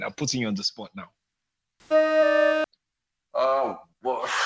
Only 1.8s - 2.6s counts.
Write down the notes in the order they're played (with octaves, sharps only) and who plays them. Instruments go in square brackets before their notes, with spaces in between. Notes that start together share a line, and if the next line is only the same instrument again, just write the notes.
[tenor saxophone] D#4 [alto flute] D#5
[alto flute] D5